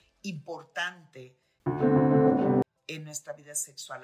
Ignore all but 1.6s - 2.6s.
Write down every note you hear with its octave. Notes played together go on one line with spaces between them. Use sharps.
D2
D3 A3 C4
D2
D3 A3 C4
G1
C3 G3 B3